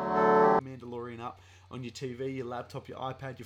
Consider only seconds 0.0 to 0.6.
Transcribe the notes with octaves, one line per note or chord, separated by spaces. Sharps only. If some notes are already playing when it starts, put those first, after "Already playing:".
Already playing: E2 D3 F#3 A3
A4
G4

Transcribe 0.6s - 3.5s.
Mandalorian up on your TV, your laptop, your iPad, your